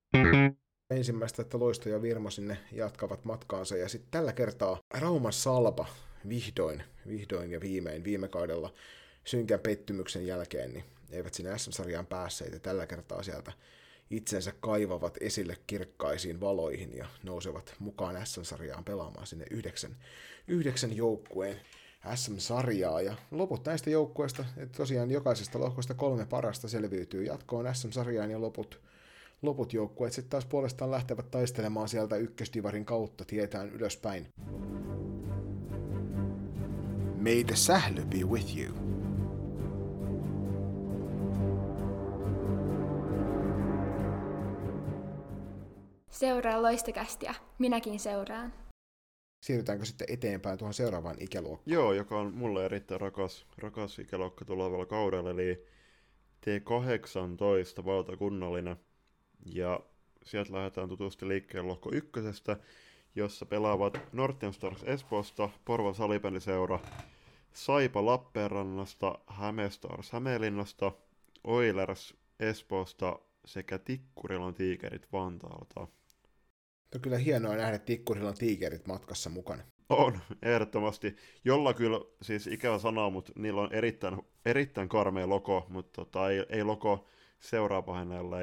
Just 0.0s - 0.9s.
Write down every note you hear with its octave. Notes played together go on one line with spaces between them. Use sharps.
C3
E2
C#3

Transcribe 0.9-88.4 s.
ensimmäistä, että Loisto ja Virmo sinne jatkavat matkaansa. Ja sitten tällä kertaa Rauman Salpa vihdoin, vihdoin ja viimein viime kaudella synkän pettymyksen jälkeen, niin eivät sinne SM-sarjaan päässeet. Ja tällä kertaa sieltä itsensä kaivavat esille kirkkaisiin valoihin ja nousevat mukaan SM-sarjaan pelaamaan sinne yhdeksän, yhdeksän joukkueen SM-sarjaa. Ja loput näistä joukkueista, tosiaan jokaisesta lohkosta kolme parasta selviytyy jatkoon SM-sarjaan ja loput, loput joukkueet sitten taas puolestaan lähtevät taistelemaan sieltä ykkösdivarin kautta tietään ylöspäin. May the sähly be with you. Seuraa loistokästiä. Minäkin seuraan siirrytäänkö sitten eteenpäin tuohon seuraavaan ikäluokkaan? Joo, joka on mulle erittäin rakas, rakas ikäluokka tulevalla kaudella, eli T18 valtakunnallinen. Ja sieltä lähdetään tutusti liikkeen lohko ykkösestä, jossa pelaavat Northern Stars Espoosta, Porvan salibändiseura, Saipa Lappeenrannasta, Hämestars Hämeenlinnasta, Oilers Espoosta sekä Tikkurilan tiikerit Vantaalta. On kyllä hienoa nähdä Tikkurilan tiikerit matkassa mukana. On, ehdottomasti. Jolla kyllä, siis ikävä sanoa, mutta niillä on erittäin, erittäin karmea logo, mutta tota, ei, ei logo seuraa pahenneella,